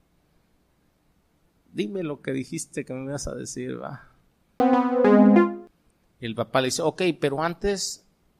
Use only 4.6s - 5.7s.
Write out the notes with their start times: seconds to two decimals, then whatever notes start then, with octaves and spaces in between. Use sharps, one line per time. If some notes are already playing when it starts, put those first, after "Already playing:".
Already playing: B3 C4
4.73 B3
5.04 G#3
5.36 F4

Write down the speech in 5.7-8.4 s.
Y el papá le dice, ok, pero antes